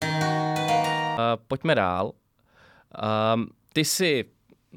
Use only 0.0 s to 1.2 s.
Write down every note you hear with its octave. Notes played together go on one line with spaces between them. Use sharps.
D#3
F#4
B4
A#3
A#5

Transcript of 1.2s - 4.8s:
pojďme dál. Um, ty si